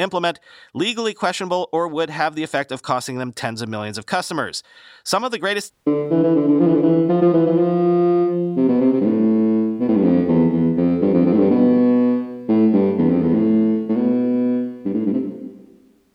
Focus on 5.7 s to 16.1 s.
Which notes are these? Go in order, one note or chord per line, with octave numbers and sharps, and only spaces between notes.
D3
E3
E3
D3
D3
F3
E3
D3
E3
F3
F3
E3
E3
F3
C3
B2
C3
C3
G2
A2
B2
A2
G2
F2
E2
E2
F2
G2
F2
F2
A2
G2
B2
A2
G2
E2
F2
E2
A2
A2
B2
G2
A2
G2
C3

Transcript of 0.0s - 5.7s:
implement, legally questionable, or would have the effect of costing them tens of millions of customers. Some of the greatest